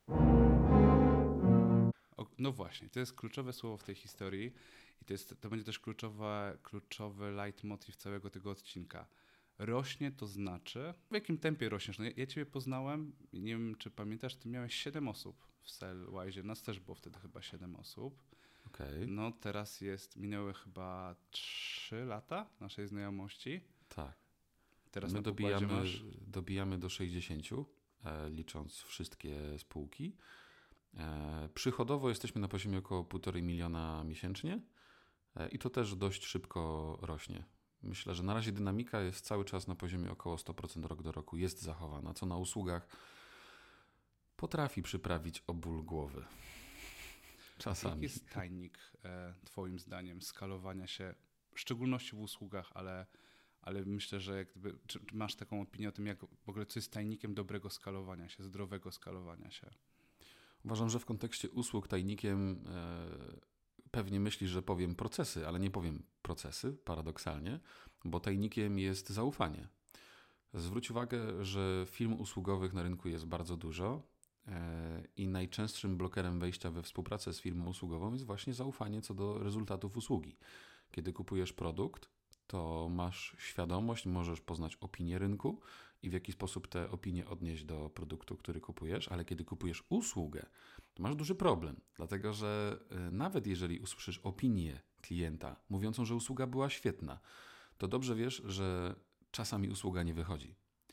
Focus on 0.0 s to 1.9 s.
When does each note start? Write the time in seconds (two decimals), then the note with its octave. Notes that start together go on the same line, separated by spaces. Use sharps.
0.11 B1 E2 C3 D#3 A#3
0.66 D2 D#3 G#3 B3 C4
1.38 A#2 F#3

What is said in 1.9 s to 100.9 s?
No właśnie, to jest kluczowe słowo w tej historii i to, jest, to będzie też kluczowa, kluczowy leitmotiv całego tego odcinka. Rośnie to znaczy, w jakim tempie rośniesz? No ja, ja Ciebie poznałem, nie wiem czy pamiętasz, Ty miałeś 7 osób w Cellwise, nas też było wtedy chyba 7 osób. Okay. No teraz jest, minęły chyba 3 lata naszej znajomości. Tak. Teraz My dobijamy, masz... dobijamy do 60, e, licząc wszystkie spółki. E, przychodowo jesteśmy na poziomie około 1,5 miliona miesięcznie e, i to też dość szybko rośnie. Myślę, że na razie dynamika jest cały czas na poziomie około 100% rok do roku, jest zachowana, co na usługach potrafi przyprawić o ból głowy. Czasami. Jaki jest tajnik, e, Twoim zdaniem, skalowania się, w szczególności w usługach, ale, ale myślę, że jak gdyby, czy, czy masz taką opinię o tym, jak w ogóle co jest tajnikiem dobrego skalowania się, zdrowego skalowania się? Uważam, że w kontekście usług tajnikiem e, pewnie myślisz, że powiem procesy, ale nie powiem procesy, paradoksalnie, bo tajnikiem jest zaufanie. Zwróć uwagę, że firm usługowych na rynku jest bardzo dużo e, i najczęstszym blokerem wejścia we współpracę z firmą usługową jest właśnie zaufanie co do rezultatów usługi. Kiedy kupujesz produkt, to masz świadomość, możesz poznać opinię rynku i w jaki sposób te opinie odnieść do produktu, który kupujesz, ale kiedy kupujesz usługę, to masz duży problem, dlatego że e, nawet jeżeli usłyszysz opinię klienta mówiącą, że usługa była świetna, to dobrze wiesz, że czasami usługa nie wychodzi.